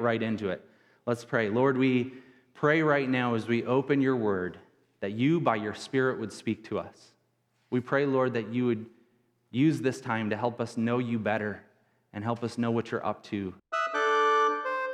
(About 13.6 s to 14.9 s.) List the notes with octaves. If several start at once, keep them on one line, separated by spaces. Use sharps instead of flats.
E5 D#6 E6 F#6
D4 A4 D6 F#6 G6
C5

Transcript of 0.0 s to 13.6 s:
right into it. Let's pray. Lord, we pray right now as we open your word that you, by your Spirit, would speak to us. We pray, Lord, that you would use this time to help us know you better and help us know what you're up to